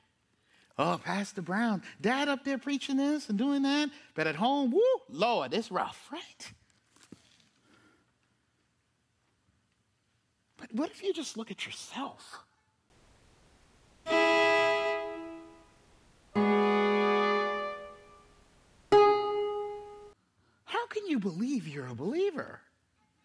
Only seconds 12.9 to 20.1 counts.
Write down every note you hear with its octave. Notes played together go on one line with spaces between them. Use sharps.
E4 G#4
G#3 B3 F#4 G#4 D5
G#4